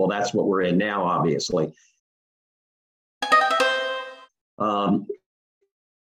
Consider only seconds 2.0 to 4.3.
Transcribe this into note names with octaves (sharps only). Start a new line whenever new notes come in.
G#5
D#5
G5
E5
C5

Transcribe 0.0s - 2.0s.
Well, that's what we're in now, obviously.